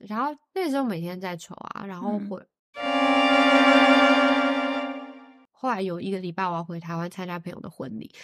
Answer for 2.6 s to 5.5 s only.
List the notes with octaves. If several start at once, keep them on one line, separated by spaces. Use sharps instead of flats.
C4 C#4 A#4 D5 F5